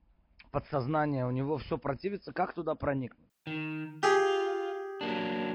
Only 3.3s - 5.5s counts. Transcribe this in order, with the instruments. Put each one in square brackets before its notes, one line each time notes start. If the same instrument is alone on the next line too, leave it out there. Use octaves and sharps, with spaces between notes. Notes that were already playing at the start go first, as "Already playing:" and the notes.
[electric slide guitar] D#3
[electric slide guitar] F4 [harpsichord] G4 G#4
[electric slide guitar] F#3 A#3 D4